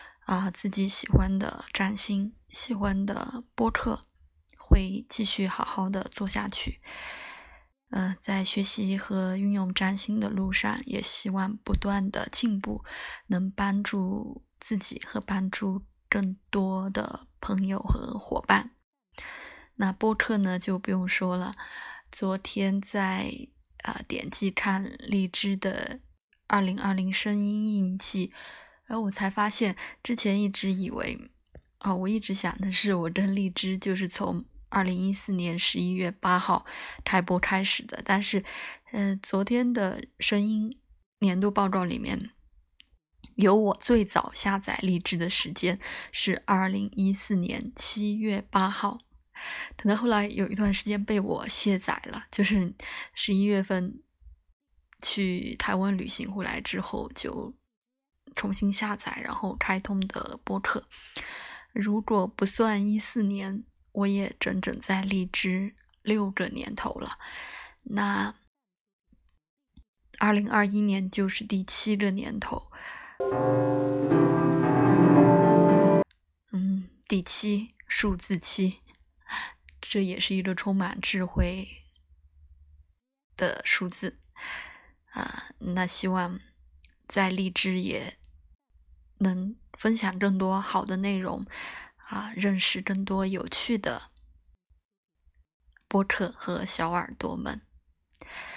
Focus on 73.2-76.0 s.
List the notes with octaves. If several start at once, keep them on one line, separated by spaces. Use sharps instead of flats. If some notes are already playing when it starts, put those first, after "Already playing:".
Already playing: G4 C5 F5
B2 D3
D3
C3 E3 C4 E4 G4
C3
B2 D3
C3 E3
F3
E3 G3
B2 D3
D3 F3 G4 D5 F5 A5
F3 A3
E3 G3